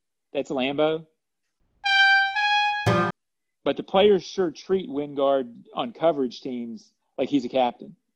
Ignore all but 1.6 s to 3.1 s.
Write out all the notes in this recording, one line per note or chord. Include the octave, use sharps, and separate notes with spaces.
G5
G#5
F3 G3